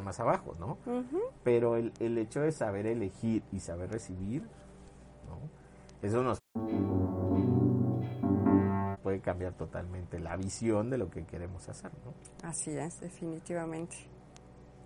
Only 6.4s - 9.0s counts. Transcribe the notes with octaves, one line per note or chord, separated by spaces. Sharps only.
A2
G2
F#2
F#2
G2
B2
A2
G2
A2
G2
A2
G2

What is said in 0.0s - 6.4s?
más abajo, ¿no? Pero el, el hecho de saber elegir y saber recibir, ¿no? Eso nos